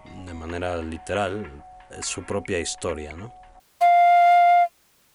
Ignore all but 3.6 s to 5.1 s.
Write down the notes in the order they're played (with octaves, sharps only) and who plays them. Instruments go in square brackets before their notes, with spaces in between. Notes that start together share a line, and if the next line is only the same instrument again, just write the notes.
[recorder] F5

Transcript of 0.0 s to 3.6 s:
de manera literal su propia historia, ¿no?